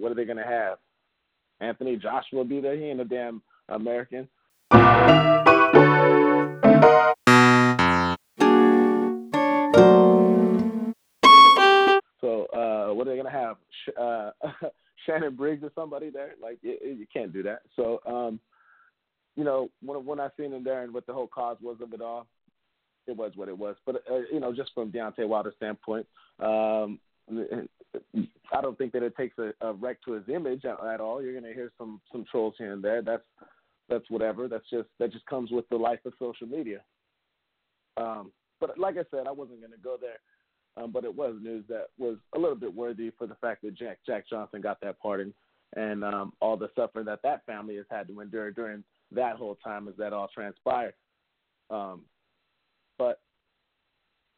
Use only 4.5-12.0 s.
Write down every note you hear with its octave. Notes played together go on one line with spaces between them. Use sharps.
C2 A#2 B4 D6
D#3 E5 F7
E4 G4 B4 C#6 F#6 D#7
D3 F#4 A4 B4 C#5
D3 D#3 A3 C4
A#4 D#5 F#5 C6
B2
F2
G3 A#3 D4 F#4 G#4
D4 C#5
F#3 A3 A#3 A#4 C5 D5
C#6
G4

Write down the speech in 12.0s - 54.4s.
So uh, what are they going to have? Uh, Shannon Briggs or somebody there? Like you, you can't do that. So um, you know when when I seen him there and what the whole cause was of it all, it was what it was. But uh, you know just from Deontay Wilder's standpoint, um, I don't think that it takes a, a wreck to his image at, at all. You're going to hear some some trolls here and there. That's that's whatever. That's just that just comes with the life of social media. Um, but like I said, I wasn't going to go there. Um, but it was news that was a little bit worthy for the fact that Jack Jack Johnson got that pardon and um, all the suffering that that family has had to endure during that whole time as that all transpired. Um, but